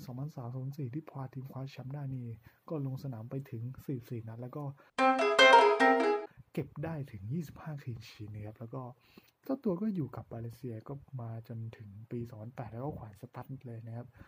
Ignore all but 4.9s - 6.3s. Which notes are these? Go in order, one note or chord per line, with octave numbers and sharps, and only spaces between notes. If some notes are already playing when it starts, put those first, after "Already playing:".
C4
E4 G#4
C4 C5
A#4
E4 G#4
C4 A#4
E4 G#4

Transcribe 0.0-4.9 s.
2003-2004 ที่พาทีมคว้าแชมป์ได้นี่ ก็ลงสนามไปถึง 44 นัด แล้วก็